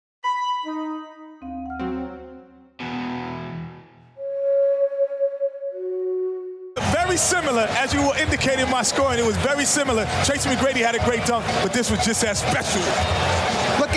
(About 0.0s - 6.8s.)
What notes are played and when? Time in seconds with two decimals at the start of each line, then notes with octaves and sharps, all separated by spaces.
0.24 B5
0.66 D#4
1.41 D2 C4 F5
1.66 F#5 F6
1.79 F#3 C4
2.80 E2 B2
4.17 C#5
5.72 F#4